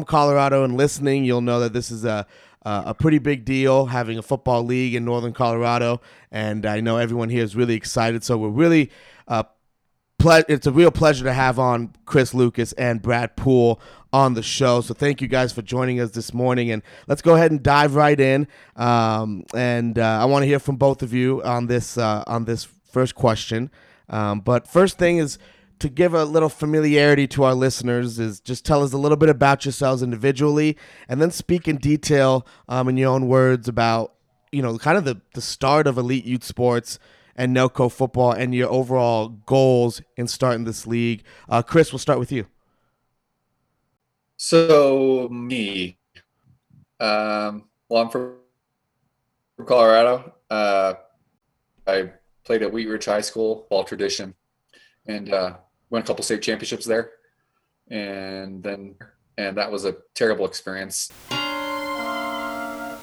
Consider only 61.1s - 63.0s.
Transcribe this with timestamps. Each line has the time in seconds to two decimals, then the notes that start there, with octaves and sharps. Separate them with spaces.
61.31 C#4 D4 A#5 C6
61.97 A#3 E5 F5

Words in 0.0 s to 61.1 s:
Colorado and listening, you'll know that this is a uh, a pretty big deal having a football league in northern Colorado, and I know everyone here is really excited. So we're really, uh, ple- it's a real pleasure to have on Chris Lucas and Brad Poole on the show. So thank you guys for joining us this morning, and let's go ahead and dive right in. Um, and uh, I want to hear from both of you on this uh, on this first question. Um, but first thing is to give a little familiarity to our listeners is just tell us a little bit about yourselves individually and then speak in detail um, in your own words about you know kind of the, the start of elite youth sports and NOCO football and your overall goals in starting this league. Uh, Chris, we'll start with you. So me, um, well, I'm from, from Colorado. Uh, I played at Wheat Ridge High School, ball tradition, and uh, won a couple state championships there. And then, and that was a terrible experience.